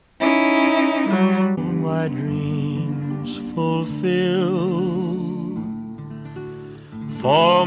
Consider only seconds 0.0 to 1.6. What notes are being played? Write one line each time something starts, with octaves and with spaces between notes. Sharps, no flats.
C#4 D#4 E4
F#3 G3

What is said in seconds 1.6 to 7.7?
my dreams fulfill. For